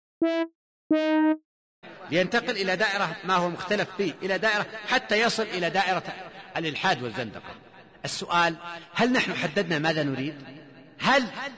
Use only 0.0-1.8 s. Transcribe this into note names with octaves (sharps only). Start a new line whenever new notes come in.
E4
D#4